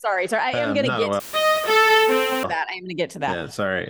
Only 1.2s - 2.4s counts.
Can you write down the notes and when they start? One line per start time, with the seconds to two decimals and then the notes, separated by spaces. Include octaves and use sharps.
1.34 D#5
1.68 A4
2.09 C4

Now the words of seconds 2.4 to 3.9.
to that. I am going to get to that. Yeah. Sorry.